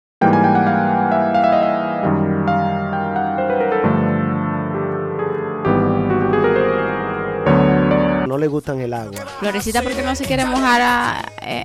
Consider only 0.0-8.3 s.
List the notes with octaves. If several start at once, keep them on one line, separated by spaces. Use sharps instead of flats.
G#2 E3 G3 A#3 G5
G#5
G5
F#5
F5
E5
F5
E5
D#5
E5
F#2 D#3 G3
F5
G5
F#5
C5
B4
A#4
A4
G2 D3 F3 A3
G4
G#4
G#1 G#2 E3 G3 B3 G4
F#4
G4
G#4
A#4
C5
D2 D3 F#3 B3 C#5
D5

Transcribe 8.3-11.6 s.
no le gustan el agua. Florecita porque no se quiere mojar eh,